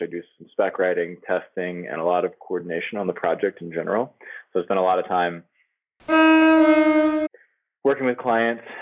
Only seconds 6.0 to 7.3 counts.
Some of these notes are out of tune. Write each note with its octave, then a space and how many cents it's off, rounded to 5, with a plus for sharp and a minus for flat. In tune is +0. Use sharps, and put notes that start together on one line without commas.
D#4 +40
D#4 -20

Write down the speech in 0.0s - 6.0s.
I do some spec writing, testing, and a lot of coordination on the project in general. So I spend a lot of time